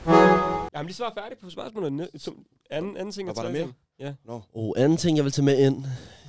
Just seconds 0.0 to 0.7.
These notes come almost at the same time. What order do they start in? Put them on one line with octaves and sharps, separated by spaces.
E3 F#3 G#4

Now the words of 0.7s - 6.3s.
Jamen, lige svar færdig på spørgsmålet. Anden, anden ting Og og var der mere? ting. Ja. Nå. Og anden ting, jeg vil tage med ind.